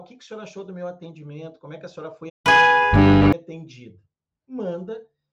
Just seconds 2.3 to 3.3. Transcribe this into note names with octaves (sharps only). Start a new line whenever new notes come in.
G#4 B4
G1 G2